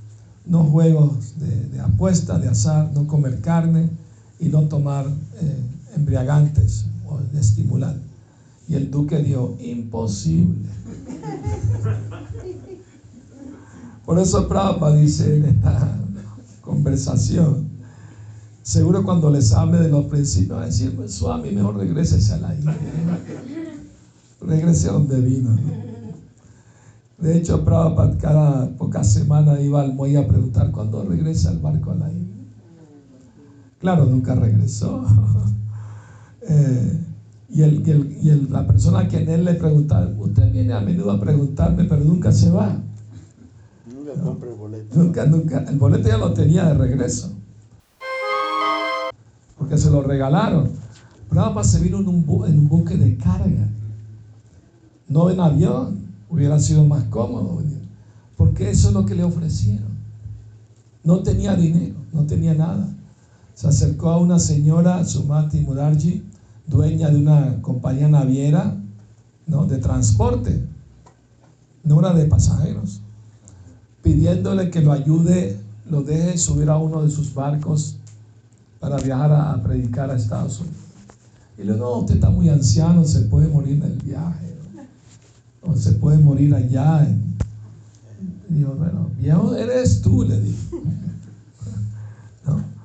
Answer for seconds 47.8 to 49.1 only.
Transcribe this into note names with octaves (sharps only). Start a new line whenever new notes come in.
C5 C6
G#4
C#6
D#4
E5 C6
C5